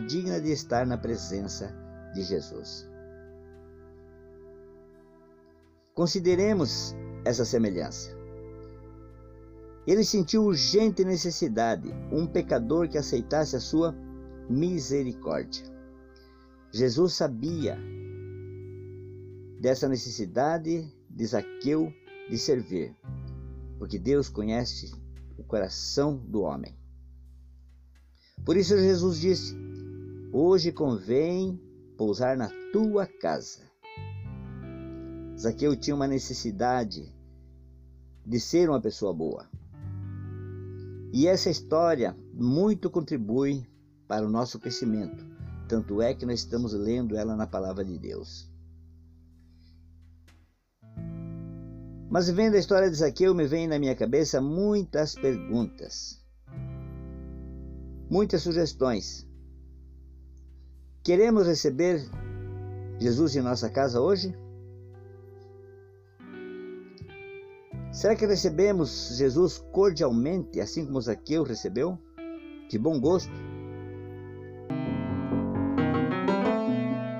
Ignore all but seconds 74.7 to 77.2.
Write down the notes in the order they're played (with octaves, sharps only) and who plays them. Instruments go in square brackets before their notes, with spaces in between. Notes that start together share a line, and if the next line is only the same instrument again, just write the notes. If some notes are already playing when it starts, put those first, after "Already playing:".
Already playing: [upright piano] C3 [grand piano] D#3
[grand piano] F#1
F#2
F#1
F#2
[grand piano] B2 [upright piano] D#3
[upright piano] D#3
[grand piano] C4
[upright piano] F#3
[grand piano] C4
[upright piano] G3
B3
[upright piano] A3 [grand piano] C4
[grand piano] B2
B2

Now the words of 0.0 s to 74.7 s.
digna de estar na presença de Jesus. Consideremos essa semelhança. Ele sentiu urgente necessidade, um pecador que aceitasse a sua misericórdia. Jesus sabia dessa necessidade de Zaqueu de servir, porque Deus conhece o coração do homem. Por isso Jesus disse: Hoje convém pousar na tua casa. Zaqueu tinha uma necessidade de ser uma pessoa boa. E essa história muito contribui para o nosso crescimento. Tanto é que nós estamos lendo ela na palavra de Deus. Mas vendo a história de Zaqueu, me vem na minha cabeça muitas perguntas, muitas sugestões. Queremos receber Jesus em nossa casa hoje? Será que recebemos Jesus cordialmente, assim como Zaqueu recebeu? De bom gosto?